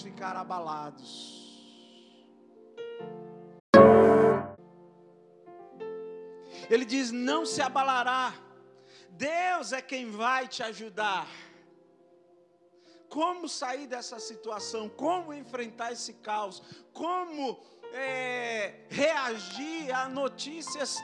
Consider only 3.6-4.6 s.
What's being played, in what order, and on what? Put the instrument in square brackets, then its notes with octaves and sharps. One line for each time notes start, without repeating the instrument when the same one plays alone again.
[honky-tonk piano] C#2 G2 A3 [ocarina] A4 [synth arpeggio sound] C#5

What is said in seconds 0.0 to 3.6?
ficar abalados.